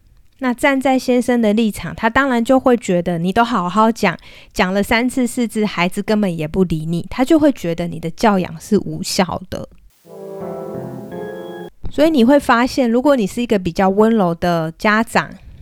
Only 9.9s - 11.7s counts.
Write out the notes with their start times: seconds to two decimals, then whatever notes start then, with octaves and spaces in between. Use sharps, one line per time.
10.07 A2 E3 G3
10.40 F3 G#3 F#4 E5
10.74 C3
11.12 A2 F3 F#3 G#3 G#4 G#6